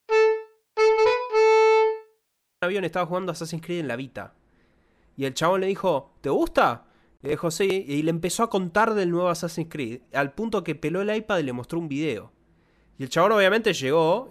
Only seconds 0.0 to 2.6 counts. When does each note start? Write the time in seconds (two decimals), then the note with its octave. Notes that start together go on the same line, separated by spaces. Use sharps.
0.12 A4
0.79 A4
0.98 A4
1.06 B4
1.33 A4